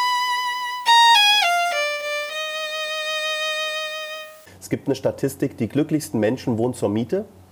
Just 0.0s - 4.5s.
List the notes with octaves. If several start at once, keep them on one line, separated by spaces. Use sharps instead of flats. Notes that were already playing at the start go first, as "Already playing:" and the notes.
Already playing: B5
A#5
G#5
F5
D5
D5
D#5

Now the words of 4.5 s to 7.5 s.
Es gibt eine Statistik, die glücklichsten Menschen wohnen zur Miete.